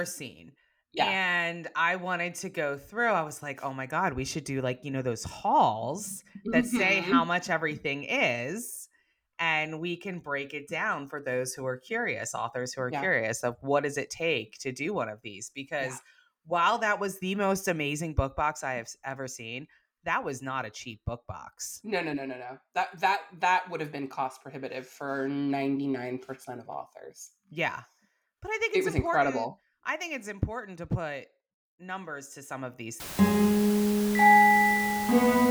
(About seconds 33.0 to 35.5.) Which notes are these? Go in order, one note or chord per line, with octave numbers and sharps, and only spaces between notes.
G#3
G#5 B6
A#3 B3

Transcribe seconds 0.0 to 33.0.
seen. Yeah. And I wanted to go through. I was like, oh my God, we should do like, you know, those hauls that say Mhm. how much everything is. And we can break it down for those who are curious, authors who are Yeah. curious of what does it take to do one of these. Because Yeah. while that was the most amazing book box I have ever seen, that was not a cheap book box. No, no, no, no, no. That that that would have been cost prohibitive for 99% of authors. Yeah. But I think It it's was important- incredible. I think it's important to put numbers to some of these